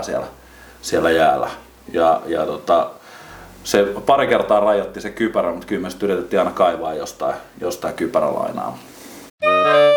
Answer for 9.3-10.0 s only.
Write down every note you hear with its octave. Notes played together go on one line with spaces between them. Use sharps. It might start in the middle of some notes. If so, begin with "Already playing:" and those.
F#2 D#5
D3 C5
D5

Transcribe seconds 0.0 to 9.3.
siellä, siellä jäällä. Ja, ja tota, se pari kertaa rajoitti se kypärä, mutta kyllä me sitten yritettiin aina kaivaa jostain, jostain kypärälainaa.